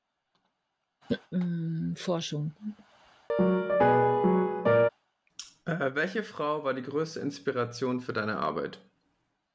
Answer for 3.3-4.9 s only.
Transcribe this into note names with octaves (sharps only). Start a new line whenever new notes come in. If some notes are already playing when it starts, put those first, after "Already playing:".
Already playing: A#4 D5
F#3
D5
B2 G#4 B4
F#3
A#2 A#4 D5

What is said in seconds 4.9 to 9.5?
Äh, welche Frau war die größte Inspiration für deine Arbeit?